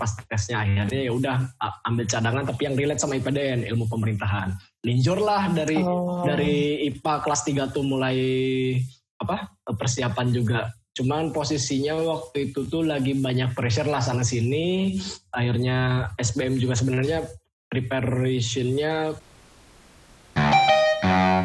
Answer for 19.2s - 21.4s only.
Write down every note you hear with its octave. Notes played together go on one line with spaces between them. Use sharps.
D2
G5
D#5
F#2